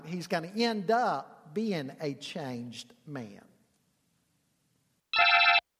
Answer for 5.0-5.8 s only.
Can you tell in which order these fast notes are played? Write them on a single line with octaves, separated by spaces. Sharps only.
E6 A5 F5 G5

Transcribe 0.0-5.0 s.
He's going to end up being a changed man.